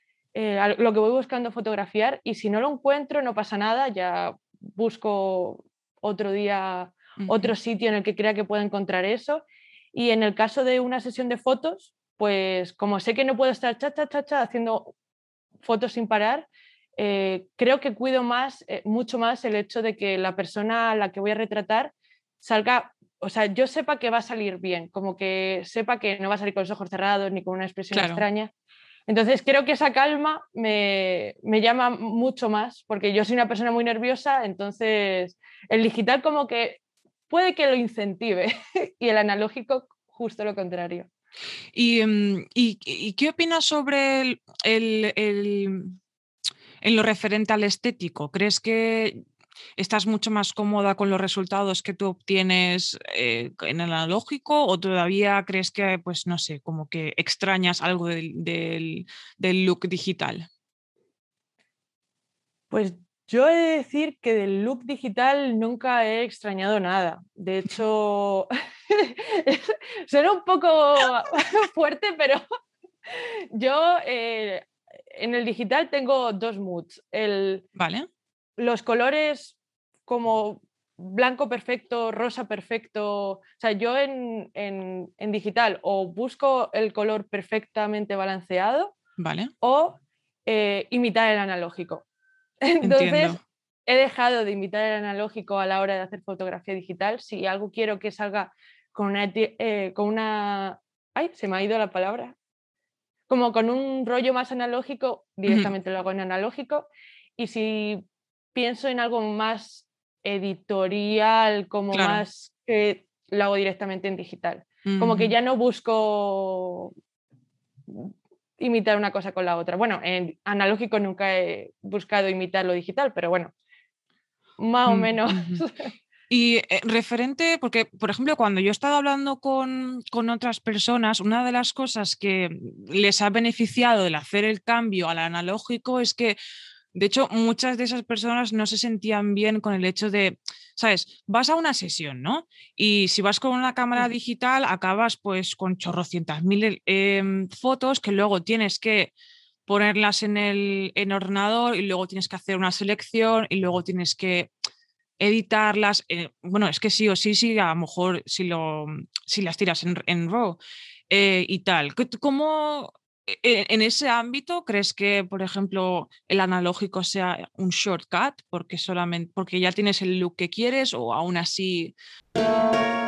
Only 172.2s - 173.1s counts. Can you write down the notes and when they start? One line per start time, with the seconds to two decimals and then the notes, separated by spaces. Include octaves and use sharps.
172.36 A3 A#3
172.73 A#4 C#5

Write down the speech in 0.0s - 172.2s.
eh, lo que voy buscando fotografiar y si no lo encuentro no pasa nada, ya busco otro día, otro sitio en el que crea que pueda encontrar eso. Y en el caso de una sesión de fotos, pues como sé que no puedo estar cha, cha, cha, cha haciendo fotos sin parar, eh, creo que cuido más, eh, mucho más el hecho de que la persona a la que voy a retratar salga, o sea, yo sepa que va a salir bien, como que sepa que no va a salir con los ojos cerrados ni con una expresión extraña. Entonces creo que esa calma me, me, llama mucho más, porque yo soy una persona muy nerviosa, entonces el digital como que puede que lo incentive y el analógico justo lo contrario. ¿Y, y, qué opinas sobre el En lo referente al estético, ¿crees que estás mucho más cómoda con los resultados que tú obtienes eh, en el analógico o todavía crees que, pues no sé, como que extrañas algo del, look digital? Pues yo he de decir que del look digital nunca he extrañado nada. De hecho, suena un poco fuerte, pero yo eh, en el digital tengo dos moods. El, vale los colores como blanco perfecto, rosa perfecto. O sea, yo en, digital o busco el color perfectamente balanceado vale. o eh, imitar el analógico. Entonces, he dejado de imitar el analógico a la hora de hacer fotografía digital. Si algo quiero que salga con una... Eh, con una... ¡Ay! Se me ha ido la palabra. Como con un rollo más analógico, directamente lo hago en analógico. Y si pienso en algo más editorial, como más que lo hago directamente en digital. Como que ya no busco imitar una cosa con la otra. Bueno, en analógico nunca he buscado imitar lo digital, pero bueno, más o menos. Y eh, referente, porque por ejemplo, cuando yo he estado hablando con, con, otras personas, una de las cosas que les ha beneficiado del hacer el cambio al analógico es que de hecho, muchas de esas personas no se sentían bien con el hecho de, sabes, vas a una sesión, ¿no? Y si vas con una cámara digital, acabas pues con chorrocientas mil em, fotos que luego tienes que ponerlas en el en ordenador y luego tienes que hacer una selección y luego tienes que editarlas. Eh, bueno, es que sí o sí, sí, a lo mejor si, lo, si las tiras en, en RAW eh, y tal. ¿Cómo, en ese ámbito, ¿crees que, por ejemplo, el analógico sea un shortcut porque solamente porque ya tienes el look que quieres o aún así